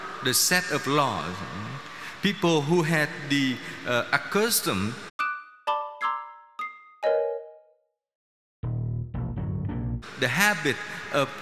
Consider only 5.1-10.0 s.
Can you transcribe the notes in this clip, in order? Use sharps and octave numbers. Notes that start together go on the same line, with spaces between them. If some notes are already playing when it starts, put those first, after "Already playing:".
D6 D#6 F#6 D7 E7
D5 A5 B5 D6 G7
A#5 C6 D6 E6 G#6 C7
D#6 C7
A#4 B4 C#5 D#5 G#5
D#1
E1 A#1
D1 G1 F#2 F#3
A#1 C3 A#3 D4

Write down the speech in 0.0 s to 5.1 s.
the set of laws, people who had the uh, accustomed,